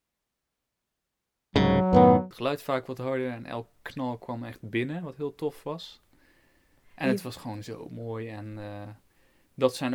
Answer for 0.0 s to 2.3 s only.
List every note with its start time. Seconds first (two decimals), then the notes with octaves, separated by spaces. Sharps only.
1.56 C2 G#2 C#3 F#3
1.93 F#2 A2 D#3 B3